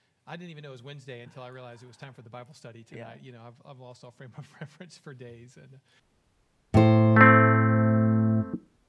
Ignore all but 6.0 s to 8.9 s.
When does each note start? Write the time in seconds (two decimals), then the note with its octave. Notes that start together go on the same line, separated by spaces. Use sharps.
6.74 A2 C5
7.16 A3 C4